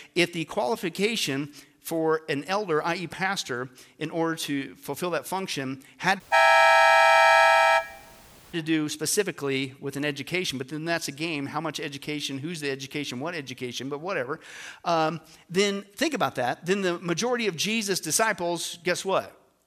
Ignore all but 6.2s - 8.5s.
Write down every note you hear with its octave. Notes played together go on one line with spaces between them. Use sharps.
E5 G5 G#5 A#5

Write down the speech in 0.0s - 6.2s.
if the qualification for an elder, i.e., pastor, in order to fulfill that function, had